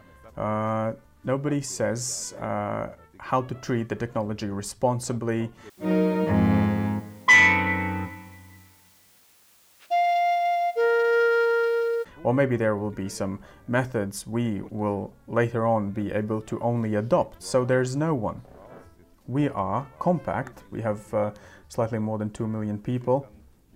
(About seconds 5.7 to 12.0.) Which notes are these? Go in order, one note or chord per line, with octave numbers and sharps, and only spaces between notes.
F#3 D#4 A#4
F2 G#2
F#2 C4 D#4 A4 B4 B5
F5
A#4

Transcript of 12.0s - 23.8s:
or maybe there will be some methods we will later on be able to only adopt. So there's no one. We are compact, we have uh, slightly more than 2 million people